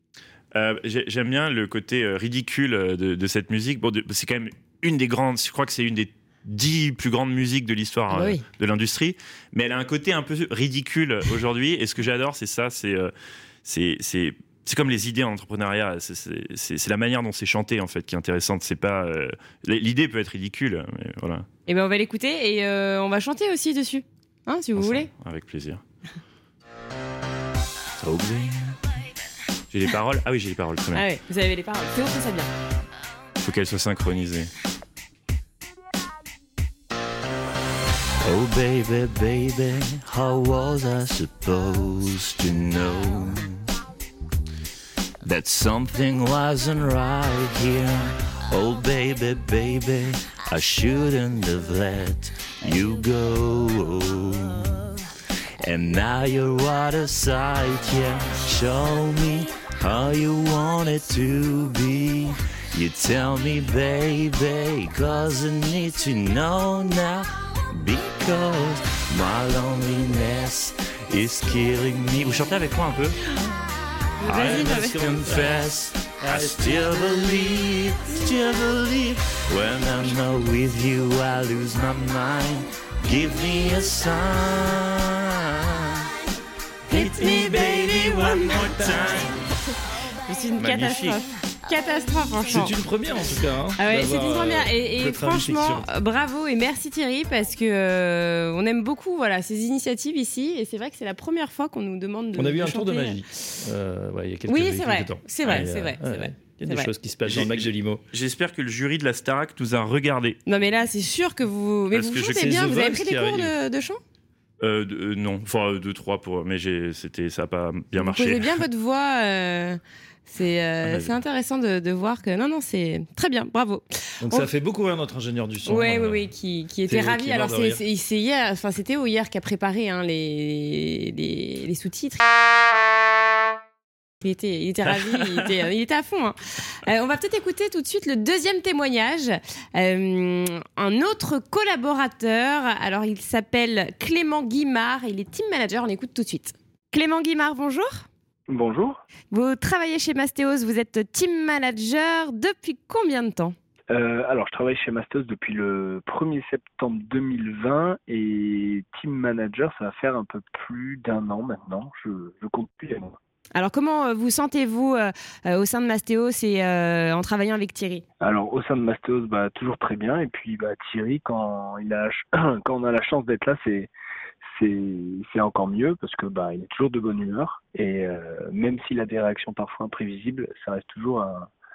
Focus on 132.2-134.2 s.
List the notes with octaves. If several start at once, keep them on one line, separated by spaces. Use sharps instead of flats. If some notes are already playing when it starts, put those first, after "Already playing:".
Already playing: A#3
A3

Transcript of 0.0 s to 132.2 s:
Euh, j'ai- J'aime bien le côté ridicule de, de cette musique. Bon, c'est quand même une des grandes. Je crois que c'est une des dix plus grandes musiques de l'histoire Ah oui. de l'industrie, mais elle a un côté un peu ridicule aujourd'hui. Et ce que j'adore, c'est ça, c'est euh, c'est c'est c'est comme les idées en entrepreneuriat. C'est- la manière dont c'est chanté en fait qui est intéressante. C'est pas euh, l'idée peut être ridicule, mais voilà. Eh ben, on va l'écouter et euh, on va chanter aussi dessus, hein, si vous voulez. Avec plaisir. Good. J'ai les paroles. Ah oui, j'ai les paroles. Très bien. Ah ouais, vous avez les paroles. Théo fait ça bien. faut qu'elle soit synchronisée. Oh baby, baby, how was I supposed to know that something wasn't right here? Oh baby, baby, I shouldn't have let you go. And now you're out of sight, yeah. Show me how you want it to be. You tell me, baby, cause I need to know now. Because my loneliness is killing me. Vous chantez avec moi un peu? I must confess, I still believe, still believe. When I'm not with you, I lose my mind. Give me a sign. Hit me, baby, one more time. C'est une Magnifique. catastrophe. Catastrophe, franchement. C'est une première en tout cas. hein, Ah ouais, c'est une première. euh, Et, travail franchement, euh, bravo et merci Thierry parce que euh, on aime beaucoup voilà ces initiatives ici et c'est vrai que c'est la première fois qu'on nous demande de. On a vu de un tour de magie. Euh, ouais, il y a quelques Oui, c'est vrai. temps. C'est vrai, c'est euh, vrai, c'est ouais, vrai. Il y a des vrai. choses qui se passent dans le Mac de Limo. J'espère que le jury de la Starac nous a regardé. Non mais là c'est sûr que vous mais Parce vous chantez bien. Vous avez pris des cours de, chant? Euh, de- euh, non, enfin euh, deux trois pour, mais j'ai, c'était, ça a pas bien Vous marché. posez bien votre voix. euh, c'est euh, Ah, bah, c'est intéressant de, de voir que non non c'est très bien. Bravo. Donc On- ça fait beaucoup rire notre ingénieur du son. Euh, oui, oui, qui, qui était ravi. qui Alors, c'est, hier, enfin, c'était hier qui a préparé hein, les, les, les sous-titres.